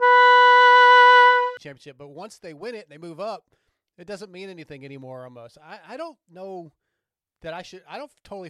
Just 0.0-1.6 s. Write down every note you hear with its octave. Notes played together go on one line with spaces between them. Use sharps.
B4